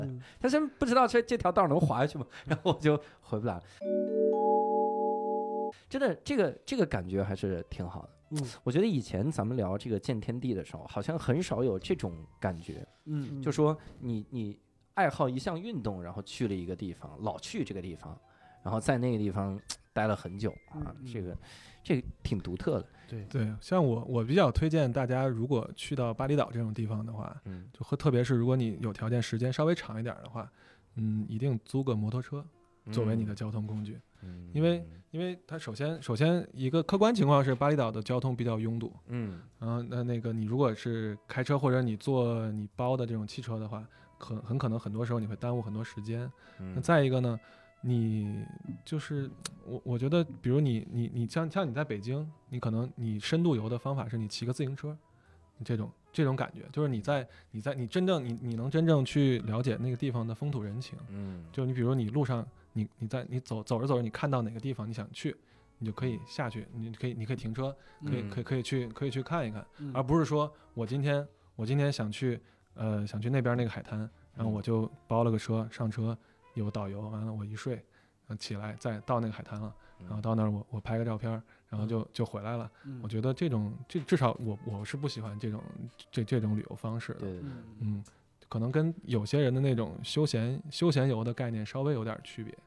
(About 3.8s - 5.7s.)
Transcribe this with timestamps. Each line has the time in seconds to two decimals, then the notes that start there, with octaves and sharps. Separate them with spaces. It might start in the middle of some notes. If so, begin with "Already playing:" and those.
3.81 G#3 B3 D4 F#4 D5
4.08 A4
4.33 G#5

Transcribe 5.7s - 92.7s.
真的，这个这个感觉还是挺好的。嗯我觉得以前咱们聊这个见天地的时候，好像很少有这种感觉，嗯就说你你爱好一项运动，然后去了一个地方，老去这个地方，然后在那个地方待了很久啊，嗯这个这个挺独特的。对，对，像我我比较推荐大家，如果去到巴厘岛这种地方的话，嗯。就和特别是如果你有条件，时间稍微长一点的话，嗯，一定租个摩托车作为你的交通工具，嗯，因为因为它首先首先一个客观情况是巴厘岛的交通比较拥堵，嗯。然后那那个你如果是开车或者你坐你包的这种汽车的话，很很可能很多时候你会耽误很多时间。嗯。那再一个呢，你就是我我觉得，比如你你你像像你在北京，你可能你深度游的方法是你骑个自行车，这种这种感觉，就是你在你在你真正你你能真正去了解那个地方的风土人情。嗯。就你比如你路上你你在你走走着走着，你看到哪个地方你想去，你就可以下去，你可以你可以停车，可以嗯。可以可以去可以去看一看，嗯。而不是说我今天我今天想去呃想去那边那个海滩，然后我就包了个车上车，有导游，完了我一睡，然后起来再到那个海滩了，然后到那儿我我拍个照片，然后就就回来了。嗯我觉得这种这至少我我是不喜欢这种这这种旅游方式的。对对对。嗯嗯，可能跟有些人的那种休闲休闲游的概念稍微有点区别。